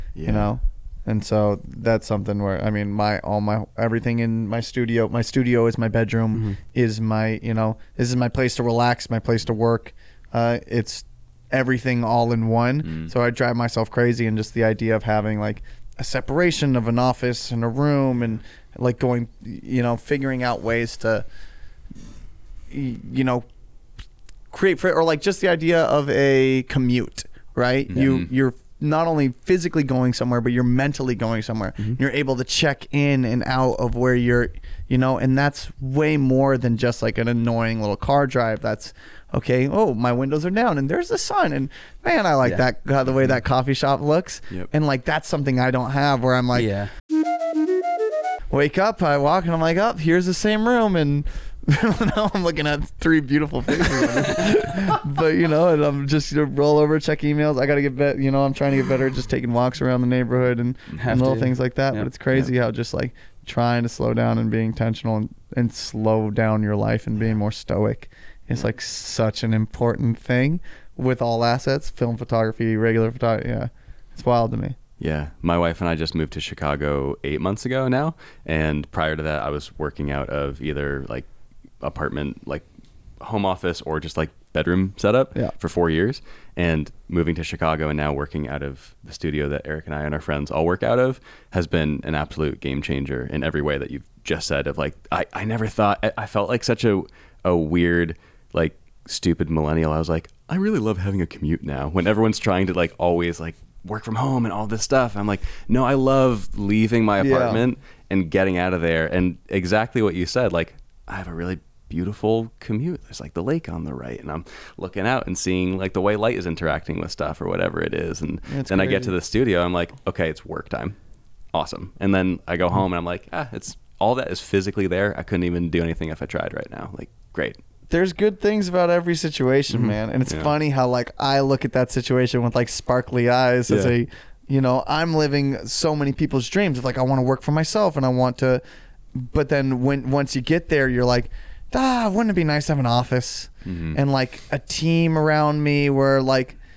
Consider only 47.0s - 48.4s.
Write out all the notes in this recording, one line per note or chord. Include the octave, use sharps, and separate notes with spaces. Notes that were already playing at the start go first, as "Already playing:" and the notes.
D#4
F5
E5
D#4
F#4
F5
A4
D#5
F#5